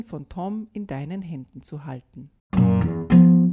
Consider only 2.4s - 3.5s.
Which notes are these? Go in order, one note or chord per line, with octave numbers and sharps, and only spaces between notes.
F#2 A#2
E2
F3 B3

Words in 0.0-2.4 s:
von Tom in deinen Händen zu halten,